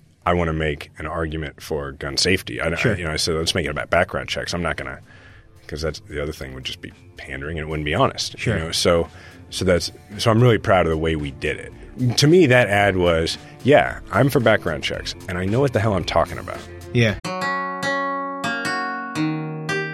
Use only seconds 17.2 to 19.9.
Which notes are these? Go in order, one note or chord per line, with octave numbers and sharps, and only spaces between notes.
F#3
C#4
C#4
A#3
F#4
D#3
G4